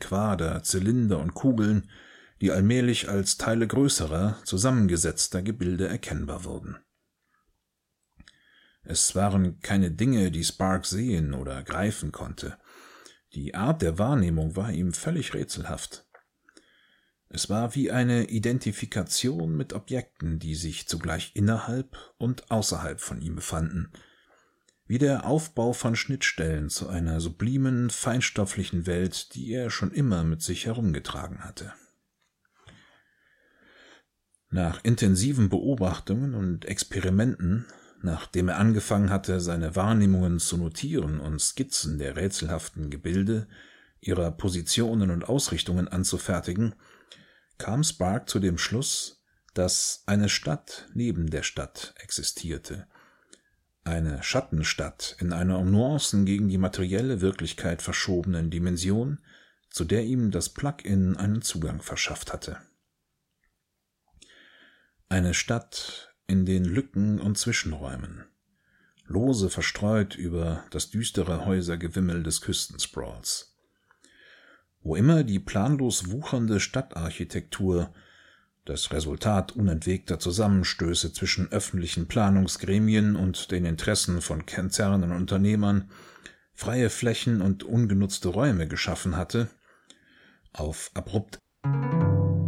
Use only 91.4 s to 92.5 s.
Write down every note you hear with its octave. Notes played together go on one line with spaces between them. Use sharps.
C#3
A#3
B3
E3
G2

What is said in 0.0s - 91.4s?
Quader, Zylinder und Kugeln, die allmählich als Teile größerer, zusammengesetzter Gebilde erkennbar wurden. Es waren keine Dinge, die Spark sehen oder greifen konnte. Die Art der Wahrnehmung war ihm völlig rätselhaft. Es war wie eine Identifikation mit Objekten, die sich zugleich innerhalb und außerhalb von ihm befanden, wie der Aufbau von Schnittstellen zu einer sublimen, feinstofflichen Welt, die er schon immer mit sich herumgetragen hatte. Nach intensiven Beobachtungen und Experimenten, nachdem er angefangen hatte, seine Wahrnehmungen zu notieren und Skizzen der rätselhaften Gebilde, ihrer Positionen und Ausrichtungen anzufertigen, kam Spark zu dem Schluss, dass eine Stadt neben der Stadt existierte. Eine Schattenstadt in einer um Nuancen gegen die materielle Wirklichkeit verschobenen Dimension, zu der ihm das Plug-in einen Zugang verschafft hatte. Eine Stadt in den Lücken und Zwischenräumen, lose verstreut über das düstere Häusergewimmel des Küstensprawls. Wo immer die planlos wuchernde Stadtarchitektur, das Resultat unentwegter Zusammenstöße zwischen öffentlichen Planungsgremien und den Interessen von Konzernen und Unternehmern, freie Flächen und ungenutzte Räume geschaffen hatte, auf abrupt